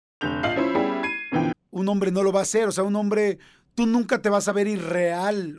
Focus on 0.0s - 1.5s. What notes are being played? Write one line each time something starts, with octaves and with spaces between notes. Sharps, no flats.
F1 D3 G6 F7
A#1 F4 D#5 F5 C7 F#7
F3 C#4 E4 C5
G3 B3 C#4 E4 G4 G#4
G#6 C7 D#7
F#2 B2 D3 E3 F3 G5